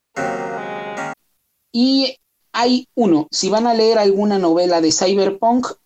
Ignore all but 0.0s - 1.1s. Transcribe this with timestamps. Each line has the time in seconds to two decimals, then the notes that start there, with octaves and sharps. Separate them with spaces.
0.17 D#2 C#3 F#3 A#3 C4
0.57 G#3
0.97 D#3 A#3 C#4